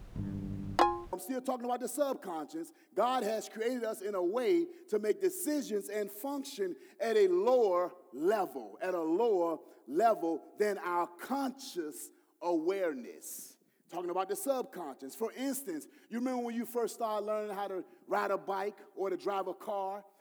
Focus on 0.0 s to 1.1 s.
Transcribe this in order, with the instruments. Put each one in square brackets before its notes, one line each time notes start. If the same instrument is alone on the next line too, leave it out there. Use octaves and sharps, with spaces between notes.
[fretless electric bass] G#1 G2
[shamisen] F4 G#5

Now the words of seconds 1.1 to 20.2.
I'm still talking about the subconscious. God has created us in a way to make decisions and function at a lower level, at a lower level than our conscious awareness. Talking about the subconscious. For instance, you remember when you first started learning how to ride a bike or to drive a car?